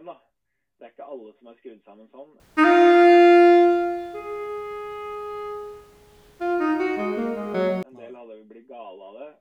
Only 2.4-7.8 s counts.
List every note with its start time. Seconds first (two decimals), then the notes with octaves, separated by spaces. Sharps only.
2.58 D#4
2.64 F4
4.15 G#4
6.41 F4
6.60 D#4
6.79 F#4
6.97 G#3
7.17 A#3
7.36 G#3
7.54 F#3